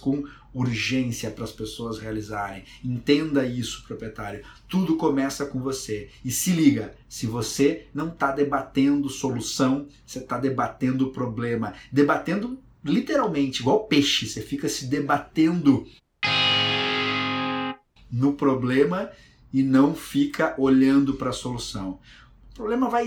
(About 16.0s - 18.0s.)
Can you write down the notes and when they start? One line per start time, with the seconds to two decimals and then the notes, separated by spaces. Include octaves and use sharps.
16.24 C4 G#4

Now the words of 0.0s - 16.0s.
com urgência para as pessoas realizarem. Entenda isso, proprietário. Tudo começa com você. E se liga, se você não está debatendo solução, você está debatendo problema. Debatendo literalmente, igual peixe. Você fica se debatendo